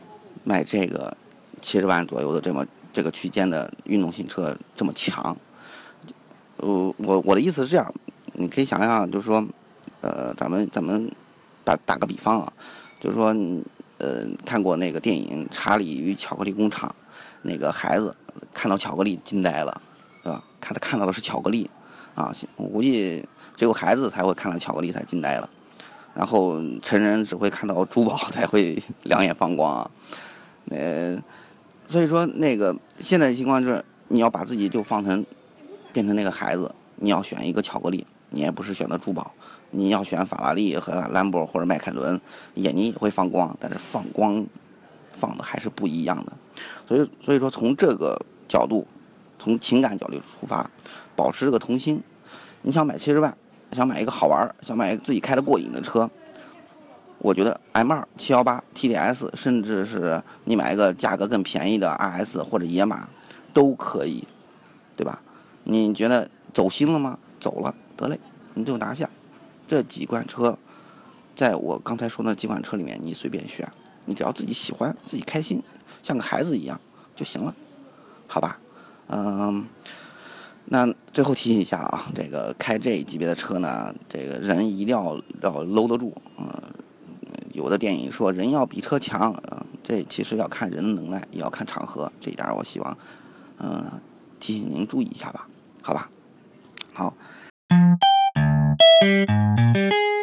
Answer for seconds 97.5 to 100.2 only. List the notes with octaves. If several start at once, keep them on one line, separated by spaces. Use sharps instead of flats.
F3
G5
D2
E5
G3
G#2
A#2
G3
G#4